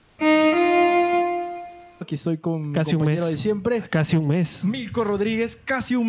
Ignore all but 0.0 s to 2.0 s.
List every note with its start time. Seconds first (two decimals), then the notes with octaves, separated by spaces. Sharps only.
0.22 D#4
0.55 F4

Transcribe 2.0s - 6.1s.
Aquí estoy con Casi mi un compañero mes. de siempre, Casi un mes. Milko Rodríguez. Casi un